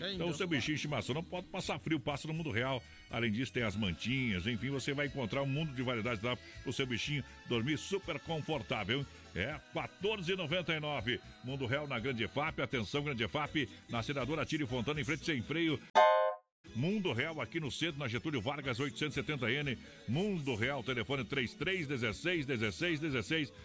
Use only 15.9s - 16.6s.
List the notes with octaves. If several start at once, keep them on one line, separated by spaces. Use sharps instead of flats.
C5 D#5 F#5 A5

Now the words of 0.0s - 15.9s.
Então o seu bichinho de estimação não pode passar frio, passa no mundo real. Além disso, tem as mantinhas, enfim, você vai encontrar um mundo de variedades lá pro seu bichinho dormir super confortável. É 14,99. Mundo Real na Grande EFAP. Atenção, Grande EFAP. Na senadora Tire Fontana, em frente sem freio.